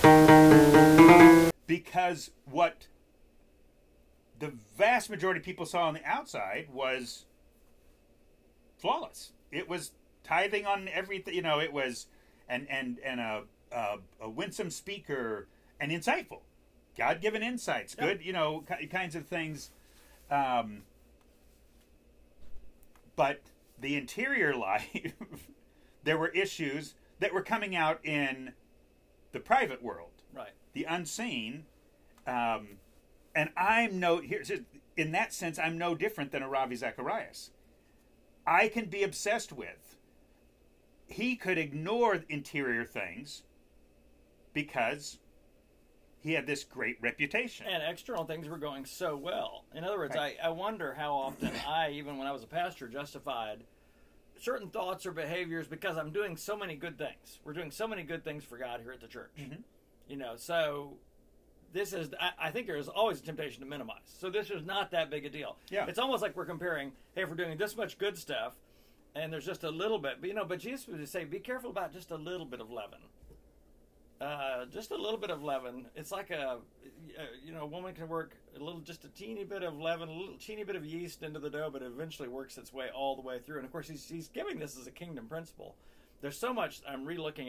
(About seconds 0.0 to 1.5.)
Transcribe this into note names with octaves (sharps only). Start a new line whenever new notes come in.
D#3
D#3
D3
D#3
E3
F3
E3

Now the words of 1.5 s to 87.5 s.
because what the vast majority of people saw on the outside was flawless. It was tithing on everything. You know, it was and and and a a, a winsome speaker and insightful, God given insights, Yeah. good. You know, ki- kinds of things. Um, but the interior life, there were issues that were coming out in the private world, Right. the unseen. Um, and I'm no here's in that sense, I'm no different than a Ravi Zacharias. I can be obsessed with. He could ignore interior things because he had this great reputation. And external things were going so well. In other words, Right. I, I wonder how often I, even when I was a pastor, justified certain thoughts or behaviors because I'm doing so many good things. We're doing so many good things for God here at the church. Mm-hmm. You know, so this is, I, I think there is always a temptation to minimize. So this is not that big a deal. Yeah. It's almost like we're comparing, hey, if we're doing this much good stuff and there's just a little bit, but you know, but Jesus would say, be careful about just a little bit of leaven. Uh, just a little bit of leaven. It's like a, uh, you know, a woman can work a little, just a teeny bit of leaven, a little teeny bit of yeast into the dough, but it eventually works its way all the way through. And of course, he's, he's giving this as a kingdom principle. There's so much I'm re-looking